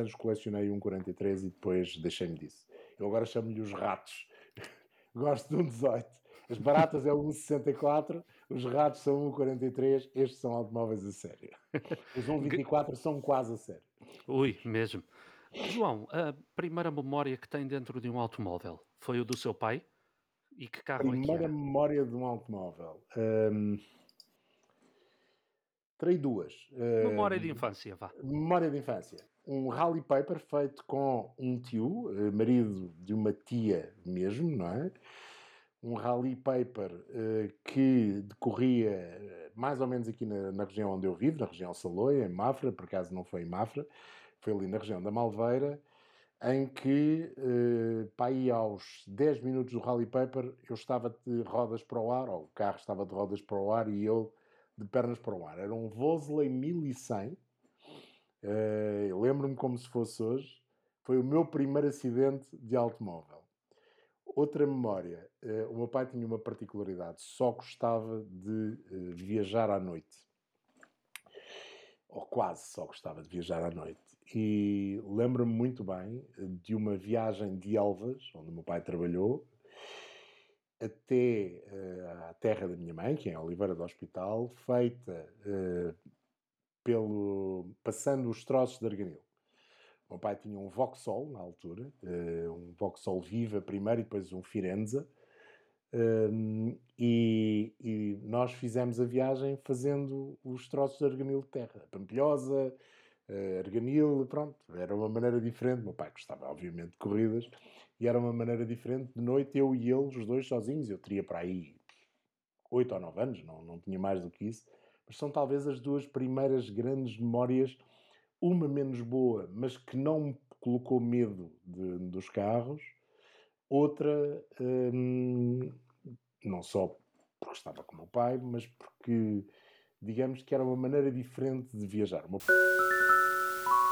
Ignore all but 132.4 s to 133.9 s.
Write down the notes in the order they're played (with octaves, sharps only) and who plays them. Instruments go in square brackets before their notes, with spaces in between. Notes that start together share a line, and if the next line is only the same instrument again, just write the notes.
[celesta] F#4 C#5 F#6
E6
A6
F#6
E6
B5
C#6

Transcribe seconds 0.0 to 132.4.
anos colecionei um 43 e depois deixei-me disso. Eu agora chamo-lhe os ratos. Gosto de um 18. As baratas é o 1,64, os ratos são 1,43, estes são automóveis a sério. Os 1,24 são quase a sério. Ui, mesmo. João, a primeira memória que tem dentro de um automóvel foi o do seu pai? E que carro primeira é que Primeira memória de um automóvel. Um... Terei duas. Memória de infância, vá. Memória de infância. Um rally paper feito com um tio, eh, marido de uma tia mesmo, não é? um rally paper uh, que decorria eh, mais ou menos aqui na, na, região onde eu vivo, na região Saloia, em Mafra, por acaso não foi em Mafra, foi ali na região da Malveira, em que, uh, para ir aos 10 minutos do rally paper, eu estava de rodas para o ar, ou o carro estava de rodas para o ar e eu de pernas para o ar. Era um Vosley 1100, uh, lembro-me como se fosse hoje, foi o meu primeiro acidente de automóvel. Outra memória, uh, o meu pai tinha uma particularidade, só gostava de uh, viajar à noite. Ou quase só gostava de viajar à noite. E lembro-me muito bem de uma viagem de Elvas, onde o meu pai trabalhou, até uh, à terra da minha mãe, que é em Oliveira do Hospital, feita pelo passando os troços de Arganil. O meu pai tinha um Vauxhall na altura, uh, um Vauxhall Viva primeiro e depois um Firenze. Um, e, e, nós fizemos a viagem fazendo os troços de arganil de terra. Pampilhosa, uh, arganil, pronto. Era uma maneira diferente. Meu pai gostava, obviamente, de corridas. E era uma maneira diferente. De noite, eu e ele, os dois sozinhos. Eu teria para aí oito ou nove anos, não, não tinha mais do que isso. Mas são talvez as duas primeiras grandes memórias uma menos boa, mas que não me colocou medo de, dos carros, outra hum, não só porque estava com o meu pai, mas porque digamos que era uma maneira diferente de viajar. O meu